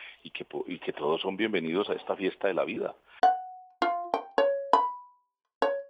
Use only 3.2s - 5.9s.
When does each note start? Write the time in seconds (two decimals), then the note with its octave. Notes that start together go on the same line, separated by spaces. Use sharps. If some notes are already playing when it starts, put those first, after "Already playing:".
3.23 F#5
3.82 F4
4.14 G5
4.38 C#5
4.73 B5
5.62 C#5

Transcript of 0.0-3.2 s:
y que, y que todos son bienvenidos a esta fiesta de la vida